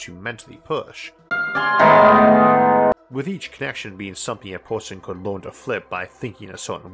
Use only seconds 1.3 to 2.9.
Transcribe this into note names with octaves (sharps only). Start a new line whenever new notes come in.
F5
D5 F5 G#5 C6
A2 D#3 G#3 B3